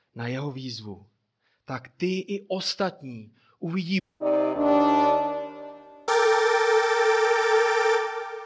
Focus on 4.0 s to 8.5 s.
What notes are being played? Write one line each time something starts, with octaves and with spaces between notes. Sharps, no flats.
C3 D#4 D5
D#2 D4
A4 A#4 G5 D6 A6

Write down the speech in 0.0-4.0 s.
na jeho výzvu, tak ty i ostatní uvidí